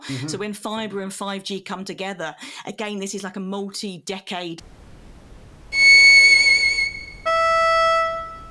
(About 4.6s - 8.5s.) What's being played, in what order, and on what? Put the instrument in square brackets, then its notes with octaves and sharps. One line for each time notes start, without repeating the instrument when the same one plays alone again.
[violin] C#7
[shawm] E5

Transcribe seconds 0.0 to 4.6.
Mm-hmm. So when fiber and 5G come together, again, this is like a multi decade